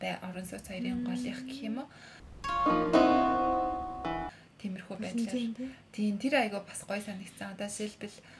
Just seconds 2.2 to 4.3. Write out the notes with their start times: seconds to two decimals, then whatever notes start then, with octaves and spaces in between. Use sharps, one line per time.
2.44 F4 C#5
2.66 F3 A#3 D#4
2.93 B3 C4 D#4 E4 F#4
4.05 E3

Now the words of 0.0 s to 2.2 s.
орон сууц хоёрын голынх гэх юм уу?